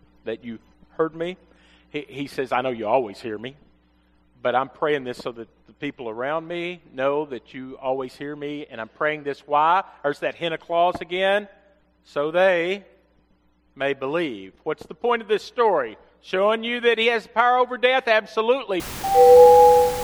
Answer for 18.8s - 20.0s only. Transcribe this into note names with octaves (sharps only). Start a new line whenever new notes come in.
G5
B4
B4
G#5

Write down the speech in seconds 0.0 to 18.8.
that you heard me. He, he says, I know you always hear me, but I'm praying this so that the people around me know that you always hear me. And I'm praying this why? There's that of clause again. So they may believe. What's the point of this story? Showing you that he has power over death? Absolutely.